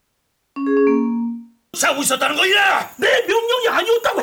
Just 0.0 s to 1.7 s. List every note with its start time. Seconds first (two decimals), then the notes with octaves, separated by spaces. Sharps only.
0.56 C#4
0.67 G#4
0.77 C#4
0.87 A#3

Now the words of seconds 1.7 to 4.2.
자고 있었다는 거야! 내 명령이 아니었다고